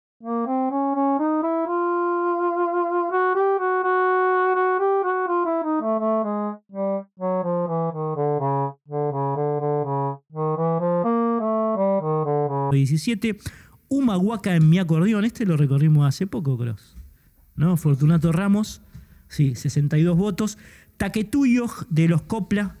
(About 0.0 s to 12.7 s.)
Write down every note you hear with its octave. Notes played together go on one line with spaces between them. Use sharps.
A#3
C4
C#4
C#4
D#4
E4
F4
F#4
G4
F#4
F#4
F#4
G4
F#4
F4
E4
D#4
A3
A3
G#3
G3
F#3
F3
E3
D#3
D3
C#3
D3
C#3
D3
D3
C#3
D#3
E3
F3
A#3
A3
G3
D#3
D3
C#3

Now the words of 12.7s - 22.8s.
17. Humahuaca en mi acordeón, este lo recorrimos hace poco, Cross. ¿No? Fortunato Ramos, sí, 62 votos. Taquetuyo de los Copla,